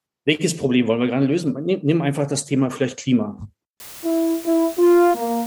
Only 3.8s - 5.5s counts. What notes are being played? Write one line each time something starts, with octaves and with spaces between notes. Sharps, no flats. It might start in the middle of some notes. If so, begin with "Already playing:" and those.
E4
E4
F4
A#3